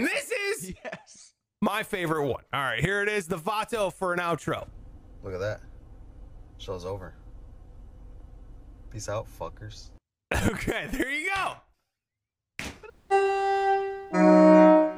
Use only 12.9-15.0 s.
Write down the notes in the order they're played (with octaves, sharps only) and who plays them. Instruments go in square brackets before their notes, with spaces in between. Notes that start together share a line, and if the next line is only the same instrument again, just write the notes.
[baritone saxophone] G4
[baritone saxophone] F#3 [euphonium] D#4